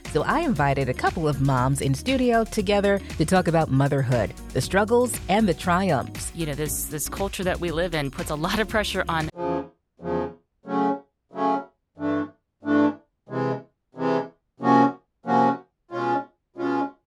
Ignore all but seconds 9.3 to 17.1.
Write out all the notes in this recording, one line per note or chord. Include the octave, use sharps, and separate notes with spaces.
E2 C#3 F3
E2 C#3 F3
C#3 F#3 A3 C#4
C#3 F#3 A3 C#4
G2 E3 A3 D4
G2 E3 A3 D4
C3 E3 G#3
C3 E3 G#3
C3 F3 A#3 C#4 F#4
C3 F3 A#3 C#4 F#4
B2 G#3 C#4 F4
B2 G#3 C#4 F4